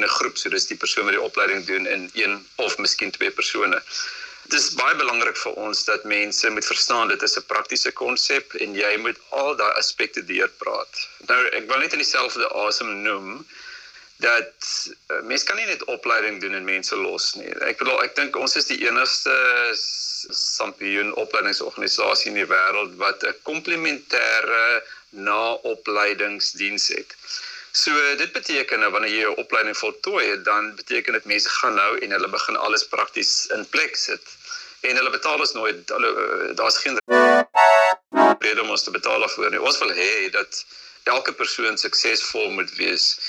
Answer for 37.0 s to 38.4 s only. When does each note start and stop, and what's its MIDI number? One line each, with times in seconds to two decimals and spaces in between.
37.10 37.40 57
37.10 37.40 59
37.10 37.40 66
37.10 37.40 71
37.10 37.40 74
37.56 37.92 73
37.56 37.92 76
37.56 37.92 78
37.56 37.92 81
37.56 37.92 82
38.14 38.32 56
38.14 38.32 57
38.14 38.32 61
38.14 38.32 63
38.14 38.32 64
38.14 38.32 66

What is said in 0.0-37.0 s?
'n groep, so dis die persoon wat die opleiding doen in een of miskien twee persone. Dit is baie belangrik vir ons dat mense moet verstaan dit is 'n praktiese konsep en jy moet al daai aspekte deurpraat. Nou ek wil net in dieselfde asem noem dat uh, mense kan nie net opleiding doen en mense los nie. Ek bedoel ek dink ons is die enigste sampioen opleidingsorganisasie in die wêreld wat 'n komplementêre na opleidingsdiens het. So dit beteken nou wanneer jy jou opleiding voltooi, dan beteken dit mense gaan nou en hulle begin alles prakties in plek sit. En hulle betaal ons nooit eh, daar's geen